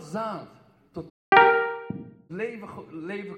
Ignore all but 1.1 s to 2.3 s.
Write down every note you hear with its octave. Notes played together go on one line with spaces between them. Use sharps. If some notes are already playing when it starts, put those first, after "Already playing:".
G4 A#4